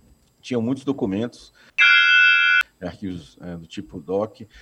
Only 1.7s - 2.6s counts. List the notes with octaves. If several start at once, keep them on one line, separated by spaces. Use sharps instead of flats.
F6 F#6 G#6 C7 D7 E7